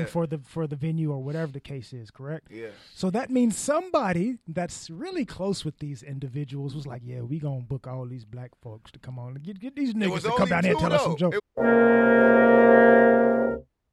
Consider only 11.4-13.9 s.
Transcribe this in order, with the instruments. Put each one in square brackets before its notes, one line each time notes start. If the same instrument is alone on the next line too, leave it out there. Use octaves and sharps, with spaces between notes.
[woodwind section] C#2 C3 A#3 A#4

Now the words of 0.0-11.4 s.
for the for the venue or whatever the case is. Correct? Yeah. So that means somebody that's really close with these individuals was like, "Yeah, we gonna book all these black folks to come on. Get, get these niggas to come down here and two, tell us some jokes." It